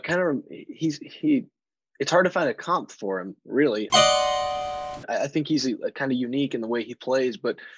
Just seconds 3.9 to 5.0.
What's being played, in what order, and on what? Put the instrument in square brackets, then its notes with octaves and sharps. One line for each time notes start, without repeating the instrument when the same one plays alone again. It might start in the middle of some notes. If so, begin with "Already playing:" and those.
[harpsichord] D5 D#5 F#5 C6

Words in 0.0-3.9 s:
It kind of he's he. It's hard to find a comp for him, really.